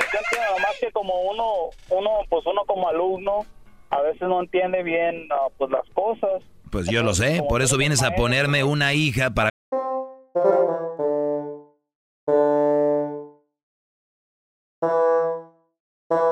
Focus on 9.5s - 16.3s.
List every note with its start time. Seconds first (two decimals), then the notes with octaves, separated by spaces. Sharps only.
9.72 C4
10.35 F3
10.44 G3
10.52 F3
10.67 E3
10.99 D3
12.28 D3
14.82 E3
16.11 E3